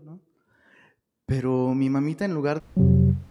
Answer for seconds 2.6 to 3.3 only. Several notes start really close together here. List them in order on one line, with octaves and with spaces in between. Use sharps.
F#3 C3 F2